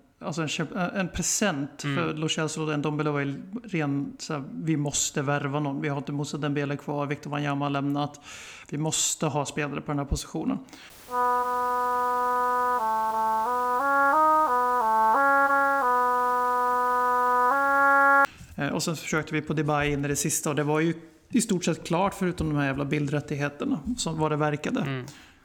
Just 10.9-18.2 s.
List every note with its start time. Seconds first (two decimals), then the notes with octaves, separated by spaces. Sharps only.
11.11 B3
11.44 B3
12.79 A3
13.12 A3
13.46 B3
13.80 C#4
14.13 D#4
14.47 B3
14.81 A3
15.15 C#4
15.48 C#4
15.82 B3
17.51 C#4